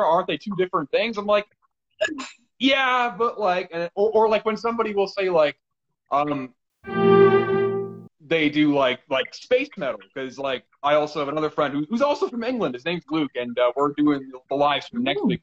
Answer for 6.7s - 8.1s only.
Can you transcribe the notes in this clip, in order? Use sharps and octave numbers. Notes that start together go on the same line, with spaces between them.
A#2 F3 A3 G4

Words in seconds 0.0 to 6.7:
Aren't they two different things? I'm like, yeah, but like, or, or like when somebody will say like, um,